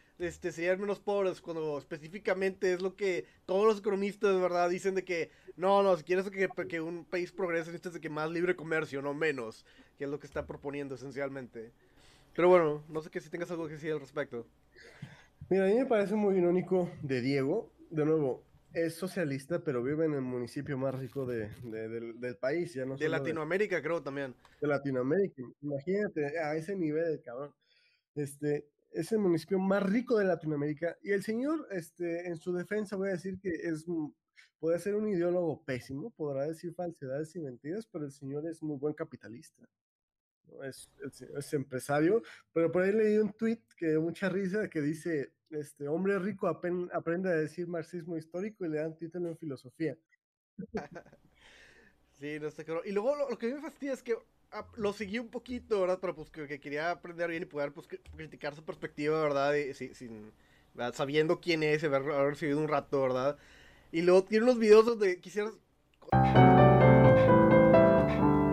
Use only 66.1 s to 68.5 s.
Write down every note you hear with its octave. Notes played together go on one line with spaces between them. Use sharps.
C2 G5
C3 F#3 A3 F#5
C2 D5
C3 F#3 A3 C5
A1 C5
A2 E3 G3 B4
A1 C5
A2 E3 G3 E5
D2
D3 G3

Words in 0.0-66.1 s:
este, serían menos pobres, cuando específicamente es lo que todos los economistas, ¿verdad? Dicen de que, no, no, si quieres que, que un país progrese, necesitas de que más libre comercio, no menos, que es lo que está proponiendo esencialmente. Pero bueno, no sé que si tengas algo que decir al respecto. Mira, a mí me parece muy irónico de Diego, de nuevo, es socialista, pero vive en el municipio más rico de, del, país, ya no De Latinoamérica, creo también. De Latinoamérica, imagínate, a ese nivel, cabrón. Este, es el municipio más rico de Latinoamérica. Y el señor, este, en su defensa, voy a decir que es, puede ser un ideólogo pésimo, podrá decir falsedades y mentiras, pero el señor es muy buen capitalista. ¿no? Es, es, empresario, pero por ahí leí un tweet que dio mucha risa que dice, este hombre rico aprende a decir marxismo histórico y le dan título en filosofía. sí, no sé qué. Y luego lo, que me fastidia es que ah, lo seguí un poquito, ¿verdad? Pero pues que, quería aprender bien y poder pues, criticar su perspectiva, ¿verdad? Y, sin, sabiendo quién es, haber, haber seguido un rato, ¿verdad? Y luego tiene unos videos donde quisieras,